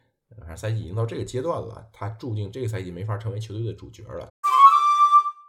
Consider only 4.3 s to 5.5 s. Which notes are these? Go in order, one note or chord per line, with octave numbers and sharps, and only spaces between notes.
D6
C6
C#6
E6
D6